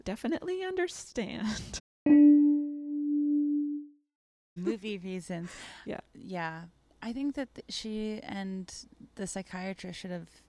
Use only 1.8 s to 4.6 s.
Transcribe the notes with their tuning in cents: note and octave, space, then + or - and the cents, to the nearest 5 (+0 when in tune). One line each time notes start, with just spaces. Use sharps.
D4 -5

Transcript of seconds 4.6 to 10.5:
movie reasons. Yeah. Yeah. I think that th- she and the psychiatrist should have